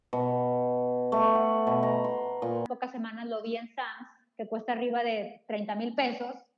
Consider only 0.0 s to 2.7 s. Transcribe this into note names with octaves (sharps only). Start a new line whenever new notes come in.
B2
A3
F#5
B2
A#5
C6
A#2